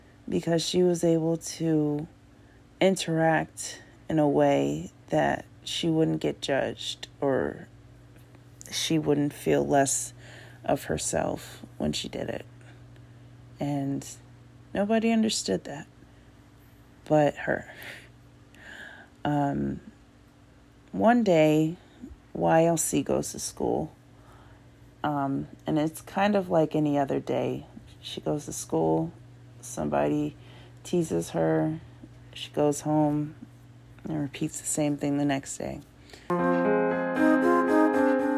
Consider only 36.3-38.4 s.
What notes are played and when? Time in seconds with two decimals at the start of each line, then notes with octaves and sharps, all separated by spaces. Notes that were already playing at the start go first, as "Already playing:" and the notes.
Already playing: F3 F4
36.39 C4
36.65 G#3
36.91 G#4
37.16 C4 D#4
37.42 F4 G#4
37.68 D#4 G#4
37.94 C4 D4
38.19 C4 D4